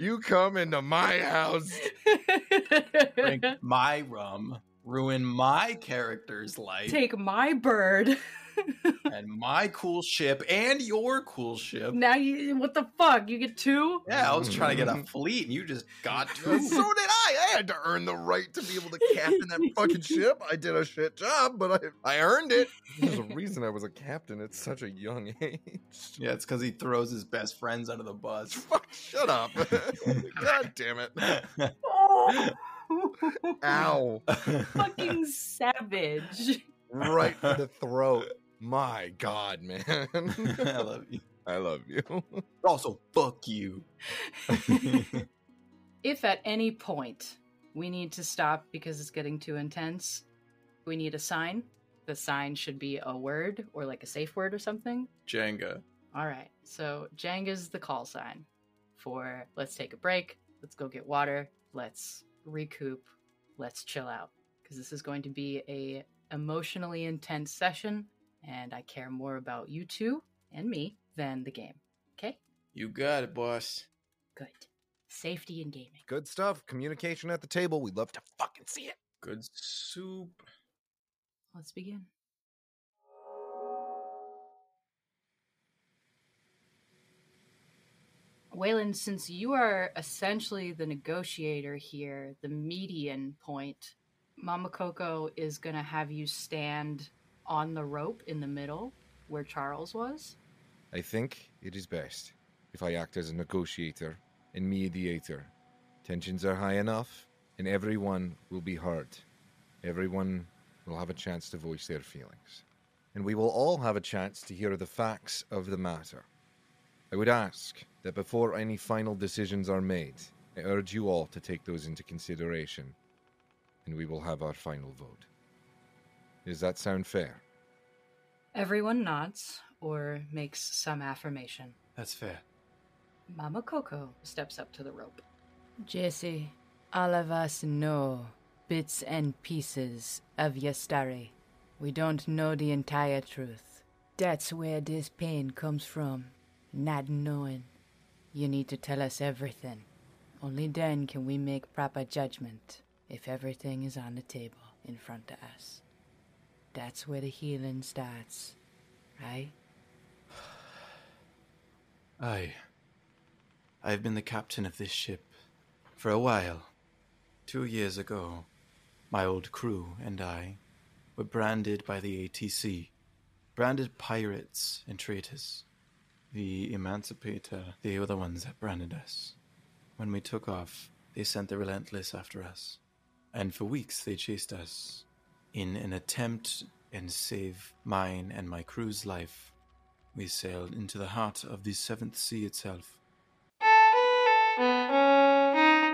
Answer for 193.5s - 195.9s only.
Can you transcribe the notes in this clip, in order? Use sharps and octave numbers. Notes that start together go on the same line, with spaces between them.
A4
B4
A4
B3
C#4
D#4